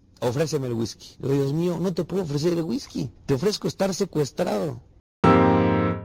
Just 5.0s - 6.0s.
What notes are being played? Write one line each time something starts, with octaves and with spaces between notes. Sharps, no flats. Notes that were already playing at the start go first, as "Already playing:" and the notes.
F2 G#2 A#3 C4 G4 E6